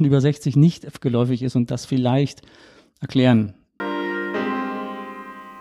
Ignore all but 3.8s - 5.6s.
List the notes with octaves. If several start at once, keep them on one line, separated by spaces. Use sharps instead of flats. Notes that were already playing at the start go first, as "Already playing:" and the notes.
Already playing: G3 D4 F4 A#4 C5
G#3 C4 G4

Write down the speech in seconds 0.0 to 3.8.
über 60 nicht geläufig ist und das vielleicht erklären